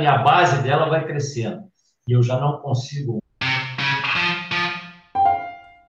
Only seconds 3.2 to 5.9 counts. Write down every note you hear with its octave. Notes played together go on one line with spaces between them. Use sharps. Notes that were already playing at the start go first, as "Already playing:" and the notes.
C3
C#3
F3
F3
G5
F5